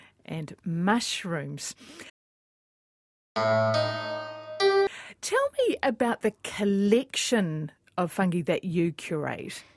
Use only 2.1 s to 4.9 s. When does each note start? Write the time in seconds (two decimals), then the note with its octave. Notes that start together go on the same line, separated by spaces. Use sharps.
3.36 A2
3.74 D#4
4.60 G4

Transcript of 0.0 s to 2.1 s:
and mushrooms.